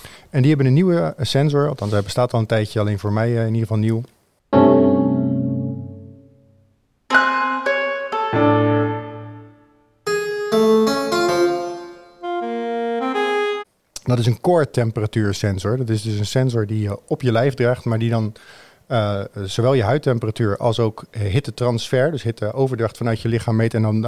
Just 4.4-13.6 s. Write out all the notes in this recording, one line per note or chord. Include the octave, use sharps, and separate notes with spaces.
G2 C3 A3 C#4
C4 G#5 F#6
C#5
A4
A2 D4
G#4
A3
C#4
F4
F3
F4
A#3
C4
G#4